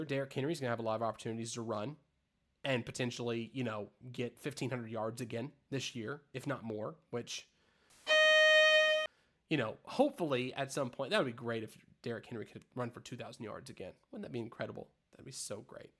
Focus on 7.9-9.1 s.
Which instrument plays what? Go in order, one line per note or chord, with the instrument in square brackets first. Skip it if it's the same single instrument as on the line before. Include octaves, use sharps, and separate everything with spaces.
[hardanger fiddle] D#5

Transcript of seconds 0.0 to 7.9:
Derrick Henry's going to have a lot of opportunities to run and potentially, you know, get 1,500 yards again this year, if not more, which,